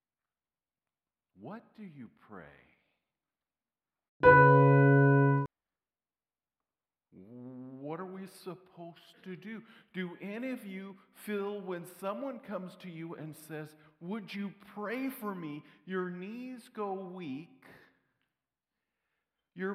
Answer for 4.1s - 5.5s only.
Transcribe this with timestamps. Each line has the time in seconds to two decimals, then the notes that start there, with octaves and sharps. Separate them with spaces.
4.23 C#3 B4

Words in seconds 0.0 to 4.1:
What do you pray?